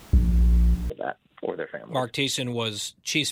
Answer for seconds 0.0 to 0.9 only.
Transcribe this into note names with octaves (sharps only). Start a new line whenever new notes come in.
A#1